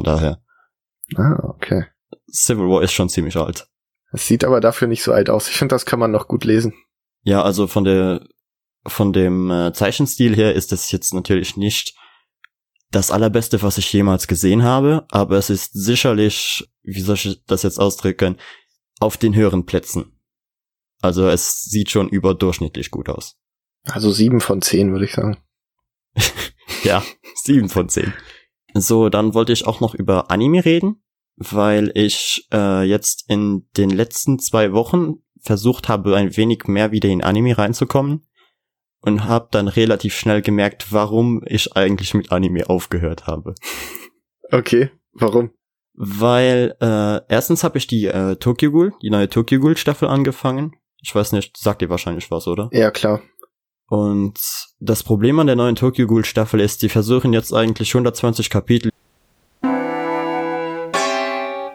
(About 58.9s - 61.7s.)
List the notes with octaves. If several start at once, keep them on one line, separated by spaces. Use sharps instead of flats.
E3 C4 D4 E4 F#5
C4 C#4 G4 E5 C#6 A6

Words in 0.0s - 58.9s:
daher. Ah, okay. Civil War ist schon ziemlich alt. Es sieht aber dafür nicht so alt aus. Ich finde, das kann man noch gut lesen. Ja, also von der von dem äh, Zeichenstil her ist es jetzt natürlich nicht das allerbeste, was ich jemals gesehen habe, aber es ist sicherlich, wie soll ich das jetzt ausdrücken, auf den höheren Plätzen. Also es sieht schon überdurchschnittlich gut aus. Also sieben von zehn, würde ich sagen. ja, sieben von zehn. So, dann wollte ich auch noch über Anime reden, weil ich äh, jetzt in den letzten zwei Wochen versucht habe, ein wenig mehr wieder in Anime reinzukommen und habe dann relativ schnell gemerkt, warum ich eigentlich mit Anime aufgehört habe. Okay, warum? Weil äh, erstens habe ich die äh, Tokyo Ghoul, die neue Tokyo Ghoul Staffel angefangen. Ich weiß nicht, sagt ihr wahrscheinlich was, oder? Ja, klar. Und das Problem an der neuen Tokyo Ghoul Staffel ist, die versuchen jetzt eigentlich 120 Kapitel